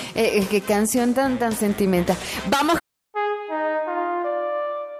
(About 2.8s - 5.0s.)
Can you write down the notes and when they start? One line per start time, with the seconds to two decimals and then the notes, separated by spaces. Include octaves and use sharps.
3.15 G#4
3.50 D#4
3.87 F4
4.24 D5